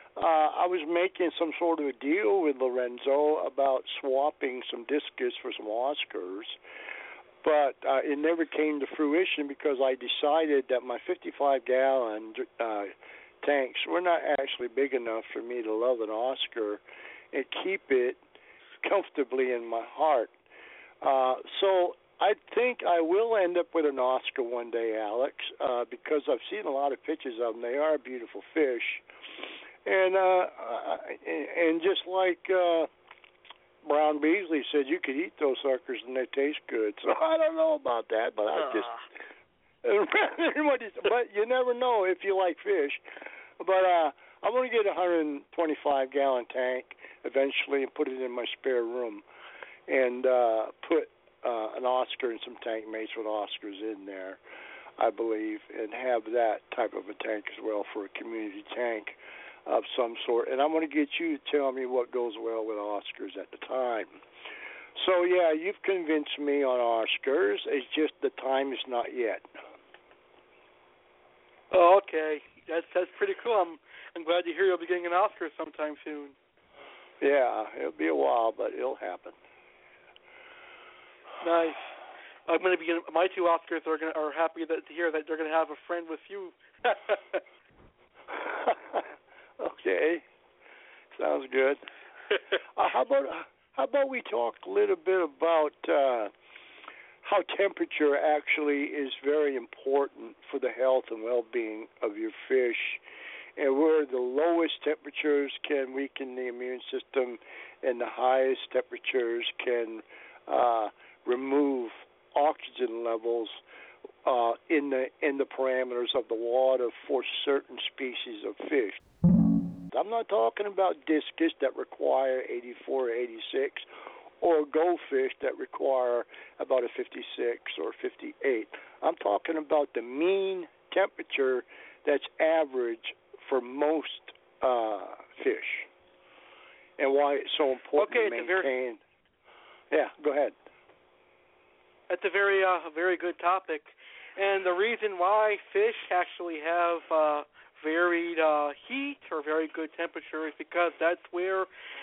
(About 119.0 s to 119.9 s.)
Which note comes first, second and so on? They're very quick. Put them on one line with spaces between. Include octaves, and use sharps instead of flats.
F3 G3 A3 C#4